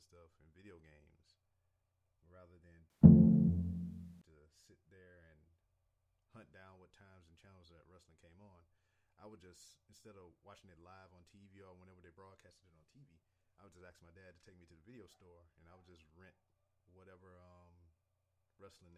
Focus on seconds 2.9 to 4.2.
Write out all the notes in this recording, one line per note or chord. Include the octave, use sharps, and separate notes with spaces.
F2 D3 F3 A3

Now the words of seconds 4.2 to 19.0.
to sit there and hunt down what times and channels that wrestling came on. I would just instead of watching it live on TV or whenever they broadcasted it on TV, I would just ask my dad to take me to the video store and I would just rent whatever um, wrestling